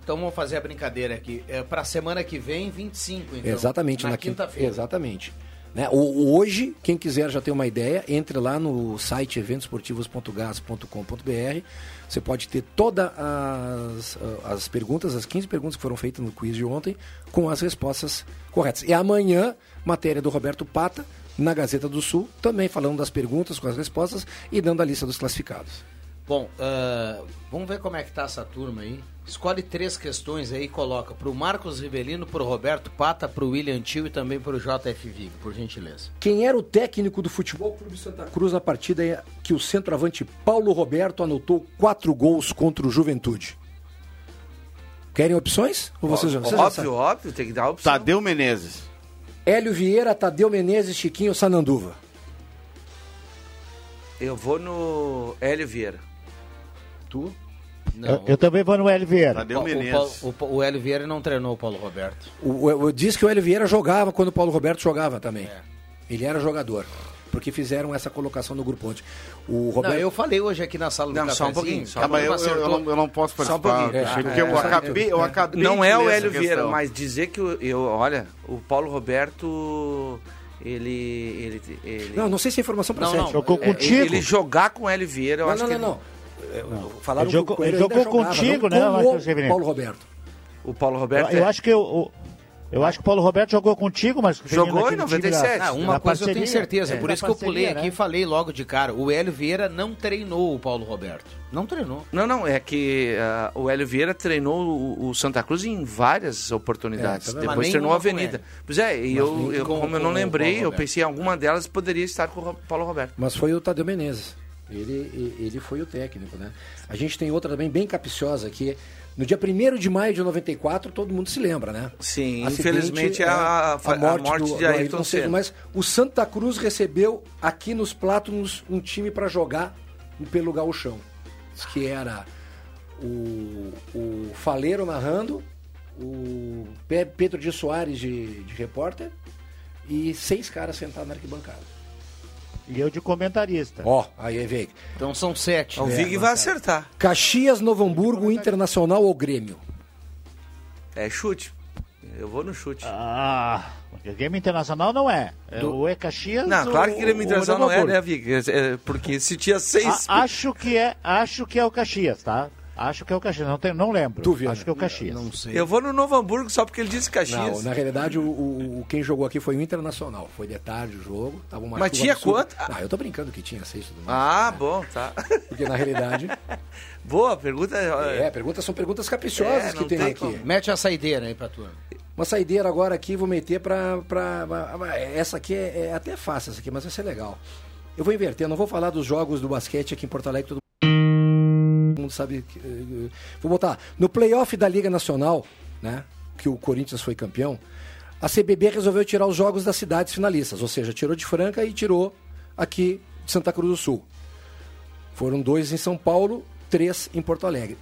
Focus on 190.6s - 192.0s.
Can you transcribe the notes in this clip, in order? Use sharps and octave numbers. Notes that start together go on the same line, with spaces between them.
D#3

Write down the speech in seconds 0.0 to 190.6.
Então vamos fazer a brincadeira aqui. É, pra semana que vem, 25, então. Exatamente, na, na, quin- quinta-feira. Exatamente. Né? Hoje, quem quiser já ter uma ideia, entre lá no site eventosportivos.gas.com.br. Você pode ter todas as, as perguntas, as 15 perguntas que foram feitas no quiz de ontem, com as respostas corretas. E amanhã, matéria do Roberto Pata, na Gazeta do Sul, também falando das perguntas com as respostas e dando a lista dos classificados. Bom, ah, vamos ver como é que tá essa turma aí. Escolhe três questões aí e coloca pro Marcos Rivelino, pro Roberto Pata, pro William Tio e também pro JF Vig, por gentileza. Quem era o técnico do Futebol Clube Santa Cruz na partida que o centroavante Paulo Roberto anotou quatro gols contra o Juventude? Querem opções? Ou vocês, já- vocês já óbvio, óbvio, tem que dar opção. Tadeu Menezes. Hélio Vieira, Tadeu Menezes, Chiquinho Sananduva. Eu vou no Hélio Vieira. Tu? Eu, eu também vou no Hélio Vieira. Tadeu o, o, o, Pa- o Hélio Vieira não treinou o Paulo Roberto. O, o, o- diz que o Hélio Vieira jogava quando o Paulo Roberto jogava também. É. Ele era jogador. Porque fizeram essa colocação no grupo ontem. O Roberto. Não, eu falei hoje aqui na sala do Não, só um pouquinho, só eu, eu- não, eu não posso Só um participar. pouquinho. Chico, É, porque eu, é, acabei, eu acabei Não é o Hélio Vieira, mas dizer que o- eu, olha, o Paulo Roberto ele. ele, ele Não, não sei se é informação pra Não, não. Jogou é, contigo? ele jogar com o Hélio Vieira, eu Não, acho não, que não, ele- não. É, Falaram Ele jogou- que o Coelho ele ainda jogou jogava, contigo, não né, com Marcos o Severino? Paulo Roberto. o Paulo Roberto. Eu é- acho que eu, o- eu acho que o Paulo Roberto jogou contigo, mas Jogou em 97. Ah, uma na coisa eu tenho parceria. certeza, É. por isso que eu pulei parceria, aqui e né? falei logo de cara. O Hélio Vieira não treinou o Paulo Roberto. Não treinou. Não, não, é que ah, o Hélio Vieira treinou o, o Santa Cruz em várias oportunidades. É, tá? Depois treinou a Avenida. Pois é, e eu, eu- com- como eu não lembrei, eu pensei em alguma delas poderia estar com o Paulo Roberto. Mas foi o Tadeu Menezes. Ele, ele foi o técnico, né? A gente tem outra também bem capiciosa aqui. No dia 1 de maio de 94, todo mundo se lembra, né? Sim, Acidente, infelizmente é a, a, morte, do- de do Ayrton Senna. Mas o Santa Cruz recebeu aqui nos Plátanos um time para jogar pelo gauchão. Que era o, o Faleiro narrando, o Pe- Pedro de Soares de, de repórter e seis caras sentados na arquibancada. E eu de comentarista. Ó, aí veio. Então são sete. O Vig vai acertar. Caxias, Novo Hamburgo, Internacional ou Grêmio? É chute. Eu vou no chute. Ah, porque Grêmio Internacional não é. é o E Caxias não, ou- claro que Grêmio ou Internacional não é, Novo né. Vig? É, é, porque se tinha seis. A- acho que é, acho que é o Caxias, tá? Acho que é o Caxias, não, tenho, não lembro. Tu, Viana? acho que é o Caxias. Não sei. Eu vou no Novo Hamburgo só porque ele disse Não, Caxias. na realidade, o, o- quem jogou aqui foi o Internacional. Foi de tarde o jogo. Tava uma Mas tinha absurda. quanto? Não, eu tô brincando que tinha seis tudo mais. Ah, bom, tá. Porque na realidade. Boa, pergunta. é, perguntas são perguntas capciosas É, que não tem, tem aqui. como. Mete a saideira aí pra turma. Uma saideira agora aqui, vou meter pra. pra, pra- essa aqui é, é até fácil, essa aqui, mas vai ser legal. Eu vou inverter, não vou falar dos jogos do basquete aqui em Porto Alegre, todo